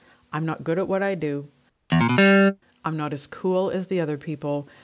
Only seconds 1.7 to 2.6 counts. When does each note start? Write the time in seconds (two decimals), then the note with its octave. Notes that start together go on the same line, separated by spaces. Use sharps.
1.92 E2
2.01 A#2
2.09 B2
2.18 G3